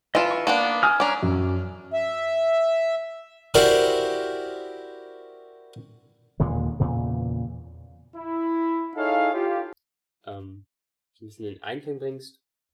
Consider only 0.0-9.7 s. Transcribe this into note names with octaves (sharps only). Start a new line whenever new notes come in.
E3 F4 D#5 A5
C#6
A#3 B3 D4
G#5 D#6 F6
C#4 D4 G#5 A#5 D6
F#2
E5
E4 F#4 G4 A#4 C5 D5
D#2 A#2 D3 G#3
E2 A#2 C#3
E4
D#4 E4 G#4 A4 C#5 F5
F4 G4